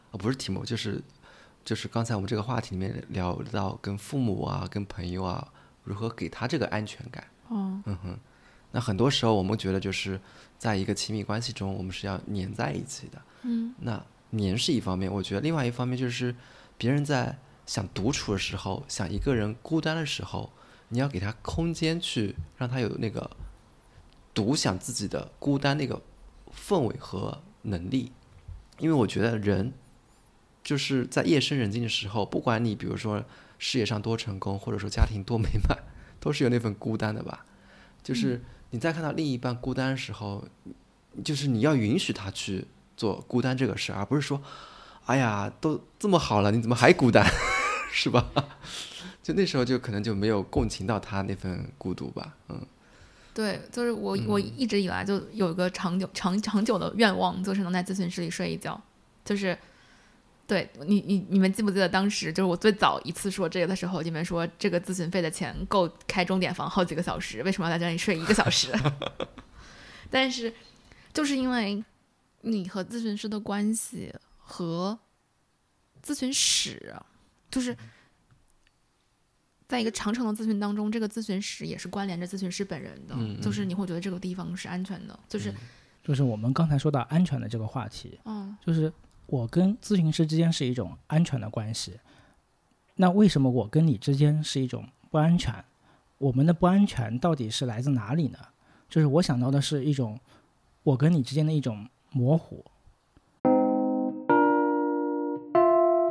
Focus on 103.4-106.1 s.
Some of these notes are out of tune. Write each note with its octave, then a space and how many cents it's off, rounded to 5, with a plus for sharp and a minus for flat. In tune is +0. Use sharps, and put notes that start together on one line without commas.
G#3 +0 C4 -25 D#4 +0
D4 +0 F4 +0 A#4 +25
F4 +0 E5 +0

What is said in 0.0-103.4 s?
呃，不是题目，就是就是刚才我们这个话题里面聊到跟父母啊、跟朋友啊如何给他这个安全感。哦，嗯哼，那很多时候我们觉得就是在一个亲密关系中，我们是要粘在一起的。嗯那粘是一方面，我觉得另外一方面就是别人在想独处的时候，想一个人孤单的时候，你要给他空间去让他有那个独享自己的孤单那个氛围和能力，因为我觉得人就是在夜深人静的时候，不管你比如说事业上多成功，或者说家庭多美满，都是有那份孤单的吧。就是你在看到另一半孤单的时候，就是你要允许他去做孤单这个事儿，而不是说，哎呀，都这么好了，你怎么还孤单，是吧？就那时候就可能就没有共情到他那份孤独吧，嗯对，就是我我一直以来就有一个长久长长久的愿望，就是能在咨询室里睡一觉。就是，对你你你们记不记得当时就是我最早一次说这个的时候，你们说这个咨询费的钱够开钟点房好几个小时，为什么要在这里睡一个小时？但是就是因为你和咨询师的关系和咨询室，就是在一个长长的咨询当中，这个咨询室也是关联着咨询师本人的，嗯就是你会觉得这个地方是安全的，就是就是我们刚才说到安全的这个话题，嗯就是我跟咨询师之间是一种安全的关系。那为什么我跟你之间是一种不安全？我们的不安全到底是来自哪里呢？就是我想到的是一种我跟你之间的一种模糊，